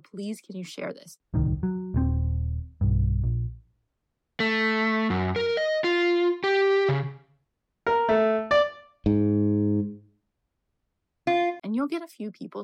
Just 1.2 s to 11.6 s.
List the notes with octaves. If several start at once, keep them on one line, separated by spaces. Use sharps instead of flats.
D1 C2 D#3
F#3
D#1 B2 C4
B1 G2
A#1
A3
F#2
A#4
D#5
F4
G4
C#3
A#4
A3
D5
G#2
F4